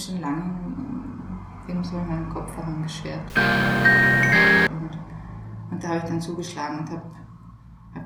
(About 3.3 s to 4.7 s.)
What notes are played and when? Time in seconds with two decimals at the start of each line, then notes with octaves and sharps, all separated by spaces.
3.37 C3 G3 A#3 F4 G6
3.85 G6 A#6
4.23 C#7
4.32 F3 G#3 C#4 G4 A#4 G#6 C7